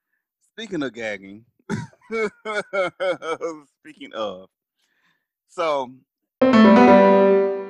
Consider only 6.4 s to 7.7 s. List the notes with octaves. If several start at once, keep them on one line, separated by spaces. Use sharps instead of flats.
C4
A3
G3
B3
G3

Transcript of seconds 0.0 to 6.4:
Speaking of gagging, speaking of, so